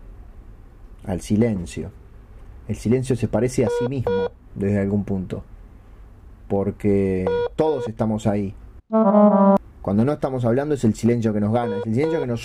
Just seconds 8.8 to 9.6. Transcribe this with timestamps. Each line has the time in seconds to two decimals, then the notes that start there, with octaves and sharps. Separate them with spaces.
8.93 A3
9.04 G3
9.11 G#3
9.30 G3